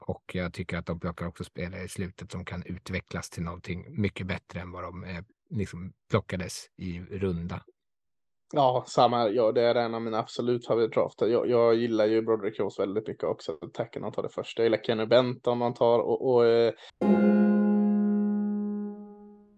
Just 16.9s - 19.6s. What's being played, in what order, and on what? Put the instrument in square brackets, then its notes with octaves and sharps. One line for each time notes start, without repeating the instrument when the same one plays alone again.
[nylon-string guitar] G#3 F4 C5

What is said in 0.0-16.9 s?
och jag tycker att de plockar också spelare i slutet som kan utvecklas till någonting mycket bättre än vad de eh, liksom plockades i runda. Ja, samma. Ja, det är en av mina absolut favoritdrafter. Jag, jag gillar ju Broderick Rose väldigt mycket också. Tacken han tar det första. Jag gillar Kenny Benton han tar och, och eh,